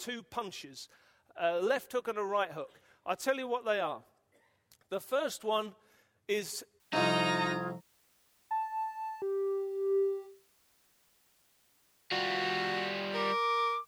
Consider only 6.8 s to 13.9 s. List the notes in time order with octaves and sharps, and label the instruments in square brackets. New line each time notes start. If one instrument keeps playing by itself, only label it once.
[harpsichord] C2 F2 [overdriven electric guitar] D#4 [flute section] F4 D#6 G#6 [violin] A#5
[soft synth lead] A5
G4
[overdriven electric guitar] G3 F4 [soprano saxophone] F#4
[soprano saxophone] A#4 [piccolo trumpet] D6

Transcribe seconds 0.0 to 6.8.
two punches a left hook and a right hook. I'll tell you what they are. The first one is